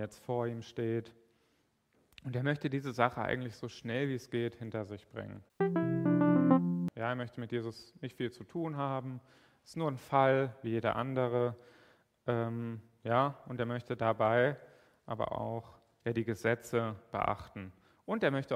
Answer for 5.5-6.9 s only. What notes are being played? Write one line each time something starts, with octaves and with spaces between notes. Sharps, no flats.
F3 G4
E4
C3
F3 D4
D4
F3
C4
F3 C4